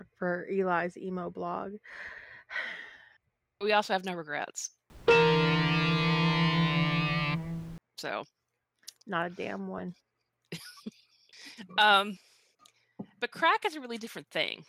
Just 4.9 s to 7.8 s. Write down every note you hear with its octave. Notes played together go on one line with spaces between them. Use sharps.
D3 E3 A#4 E7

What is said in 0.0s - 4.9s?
for Eli's emo blog. We also have no regrets.